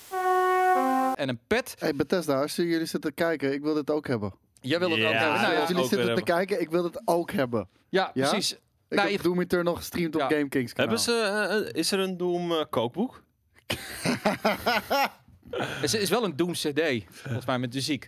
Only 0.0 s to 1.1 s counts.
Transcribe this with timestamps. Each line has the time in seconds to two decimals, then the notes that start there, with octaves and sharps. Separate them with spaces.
0.13 F#4
0.75 C4